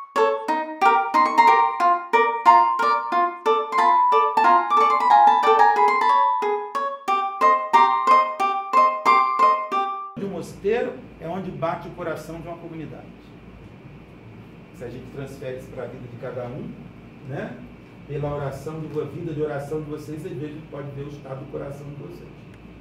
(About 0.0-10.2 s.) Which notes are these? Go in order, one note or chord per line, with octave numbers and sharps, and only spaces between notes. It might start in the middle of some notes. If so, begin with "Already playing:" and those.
Already playing: C#6
A4 C#5
D#4
G4 A#4
D#4 C6
C#6
A#5 C6
G4 A#4
F4
A#4 D5
F4 A#5 C6
A#4 D5
F4
A4 D5
C6
F4 A5 B5
A4 D5
A5
F4 G#5 A#5
D6
A4 D5 C#6
C6
B5
F4 G#5 A#5
A5 B5
A4 D5 G5 A5
G#5 A#5
G#4 B5
C6
A5 B5
C#5
G#4
C#5
G4
C5 D#5
G4 A#5 C6
C5 D#5
G4
C5 D#5
G4 C6 D6
C5 D#5
G4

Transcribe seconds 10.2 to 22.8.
de um mosteiro é onde bate o coração de uma comunidade. Se a gente transfere isso para a vida de cada um, né? pela oração de a vida de oração de vocês, às vezes pode ver o estado do coração de vocês.